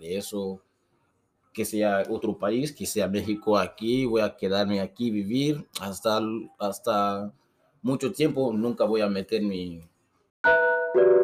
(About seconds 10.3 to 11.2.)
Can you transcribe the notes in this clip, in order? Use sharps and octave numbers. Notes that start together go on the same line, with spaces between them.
B4 E5 A#5 F#6
F#4 G4 B4 D5